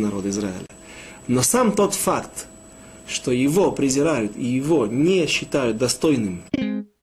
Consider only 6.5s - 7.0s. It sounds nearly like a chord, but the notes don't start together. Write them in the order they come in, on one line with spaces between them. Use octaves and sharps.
C#4 C4 G#3